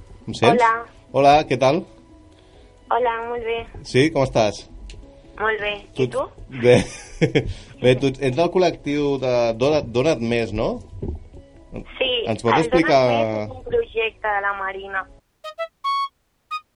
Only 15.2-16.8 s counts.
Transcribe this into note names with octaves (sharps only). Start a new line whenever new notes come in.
D#5
E5
C#6
D#6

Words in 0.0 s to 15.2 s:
Em sents? Hola. Hola, què tal? Hola, molt bé, Sí, com estàs? molt bé. I tu? Bé, Bé tu ets del col·lectiu de Dona't, Dona't Més, no? Sí, Ens pots el explicar- és un projecte de la Marina,